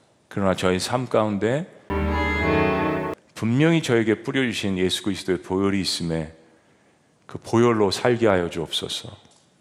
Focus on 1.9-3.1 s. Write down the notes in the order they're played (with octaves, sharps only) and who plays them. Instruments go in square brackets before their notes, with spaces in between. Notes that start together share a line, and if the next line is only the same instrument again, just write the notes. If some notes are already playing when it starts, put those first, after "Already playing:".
Already playing: [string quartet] D#2 D3 G3
G#4
F#2 D#3 F#3 A3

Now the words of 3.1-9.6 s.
분명히 저에게 뿌려주신 예수 그리스도의 보혈이 있음에 그 보혈로 살게 하여 주옵소서.